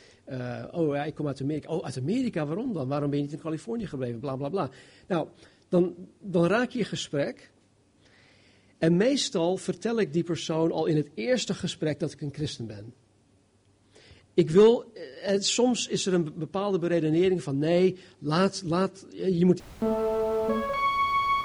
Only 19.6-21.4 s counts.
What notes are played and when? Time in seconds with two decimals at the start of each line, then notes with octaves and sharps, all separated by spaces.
19.82 A3
20.49 C#5
20.74 C#6